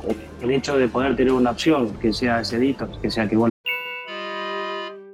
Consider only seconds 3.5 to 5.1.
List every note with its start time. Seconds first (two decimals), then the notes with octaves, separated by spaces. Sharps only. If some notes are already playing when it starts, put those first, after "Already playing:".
3.66 B4 C#7 E7 F7
4.07 G3 F4 G4 D#5 B5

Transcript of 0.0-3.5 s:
el hecho de poder tener una opción que sea ese edito, que sea que vos